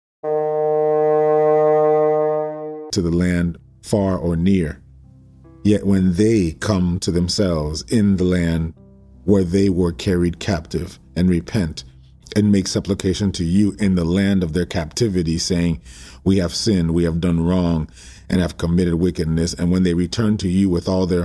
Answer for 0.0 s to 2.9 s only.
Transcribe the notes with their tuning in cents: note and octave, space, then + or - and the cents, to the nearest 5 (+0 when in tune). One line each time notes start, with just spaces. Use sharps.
D#3 -30